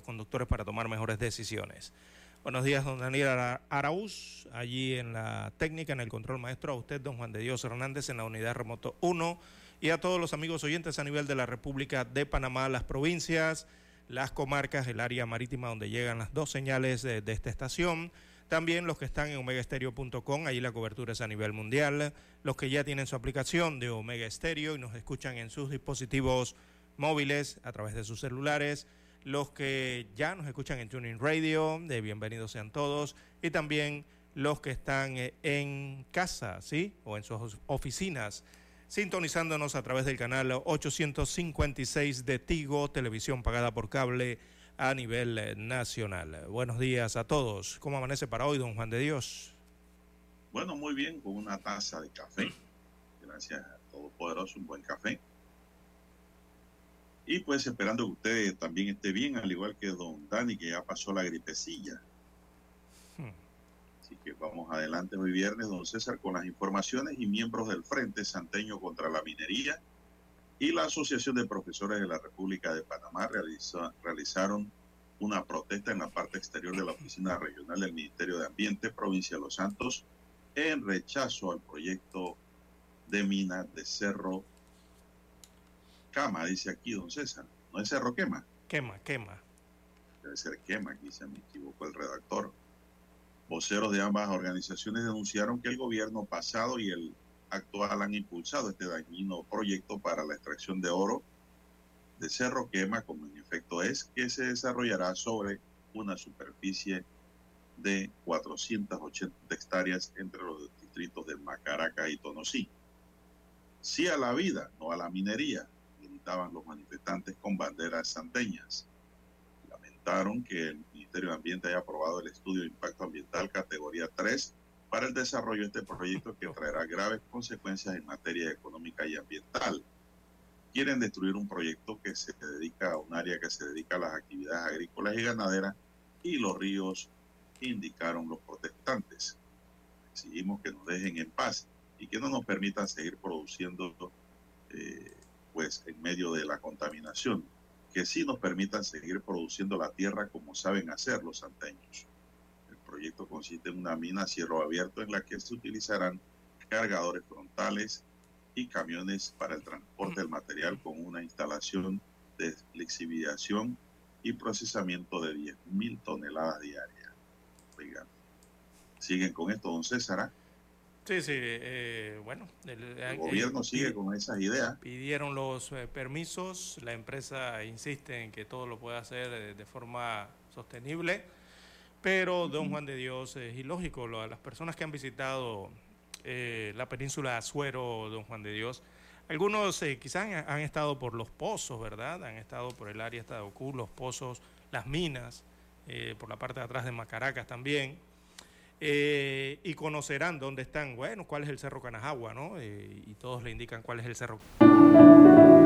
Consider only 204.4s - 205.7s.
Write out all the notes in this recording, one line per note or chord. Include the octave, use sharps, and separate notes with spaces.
A2 D4
E3
E4
A2 D4
E3
F#4
A2 E4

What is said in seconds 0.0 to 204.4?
conductores para tomar mejores decisiones. Buenos días, don Daniel Araúz, allí en la técnica, en el control maestro, a usted, don Juan de Dios Hernández, en la unidad remoto 1, y a todos los amigos oyentes a nivel de la República de Panamá, las provincias, las comarcas, el área marítima donde llegan las dos señales de, esta estación. También los que están en omegaestereo.com, allí la cobertura es a nivel mundial. Los que ya tienen su aplicación de Omega Estéreo y nos escuchan en sus dispositivos móviles a través de sus celulares los que ya nos escuchan en Tuning Radio, de bienvenidos sean todos, y también los que están eh, en casa, ¿sí? O en sus oficinas, sintonizándonos a través del canal 856 de Tigo, televisión pagada por cable a nivel eh, nacional. Buenos días a todos. ¿Cómo amanece para hoy, don Juan de Dios? Bueno, muy bien, con una taza de café. Gracias a Todopoderoso, un buen café. Y pues esperando que usted también esté bien, al igual que don Dani, que ya pasó la gripecilla. Hmm. Así que vamos adelante hoy viernes, don César, con las informaciones y miembros del Frente Santeño contra la Minería y la Asociación de Profesores de la República de Panamá realiza, realizaron una protesta en la parte exterior de la Oficina Regional del Ministerio de Ambiente, provincia de Los Santos, en rechazo al proyecto de mina de Cerro Cama, dice aquí don César. No es Cerro Quema. Quema, quema. Debe ser Quema, aquí se me equivocó el redactor. Voceros de ambas organizaciones denunciaron que el gobierno pasado y el actual han impulsado este dañino proyecto para la extracción de oro de Cerro Quema, como en efecto es, que se desarrollará sobre una superficie de 480 hectáreas entre los distritos de Macaraca y Tonosí. Sí a la vida, no a la minería, gritaban los manifestantes con banderas santeñas. Lamentaron que el Ministerio de Ambiente haya aprobado el estudio de impacto ambiental categoría 3 para el desarrollo de este proyecto que traerá graves consecuencias en materia económica y ambiental. Quieren destruir un proyecto que se dedica a un área que se dedica a las actividades agrícolas y ganaderas y los ríos, indicaron los protestantes. Exigimos que nos dejen en paz y que no nos permitan seguir produciendo eh, pues en medio de la contaminación, que sí nos permitan seguir produciendo la tierra como saben hacer los santeños. El proyecto consiste en una mina a cielo abierto en la que se utilizarán cargadores frontales y camiones para el transporte del material con una instalación de lixiviación y procesamiento de 10.000 toneladas diarias. Oigan, siguen con esto, don César. Sí, sí, eh, bueno. El, el gobierno eh, sigue con esas ideas. Pidieron los eh, permisos, la empresa insiste en que todo lo pueda hacer de, forma sostenible, pero don Juan de Dios es ilógico. Lo, las personas que han visitado eh, la península de Azuero, don Juan de Dios, algunos eh, quizás han, han, estado por los pozos, ¿verdad? Han estado por el área de Ocú, los pozos, las minas, eh, por la parte de atrás de Macaracas también. Eh, y conocerán dónde están, bueno, cuál es el Cerro Canajagua, ¿no? Eh, y todos le indican cuál es el Cerro